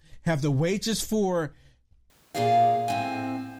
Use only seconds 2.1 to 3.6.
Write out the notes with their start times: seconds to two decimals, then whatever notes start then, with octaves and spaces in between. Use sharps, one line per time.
2.35 A#2 E3 A#3 G#4 D5 F5
2.88 A2 C4 G#5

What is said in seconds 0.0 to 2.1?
Have the wages for,